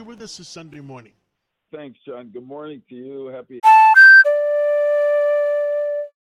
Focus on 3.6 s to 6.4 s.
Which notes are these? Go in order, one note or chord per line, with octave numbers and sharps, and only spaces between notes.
A5
G6
D5